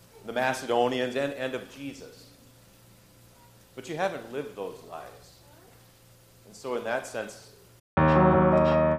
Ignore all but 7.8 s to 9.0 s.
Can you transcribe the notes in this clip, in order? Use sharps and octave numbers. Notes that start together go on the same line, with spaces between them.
D#2
F#3
D#2
D#5
D#5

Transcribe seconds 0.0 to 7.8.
the Macedonians, and, and of Jesus. But you haven't lived those lives. And so, in that sense,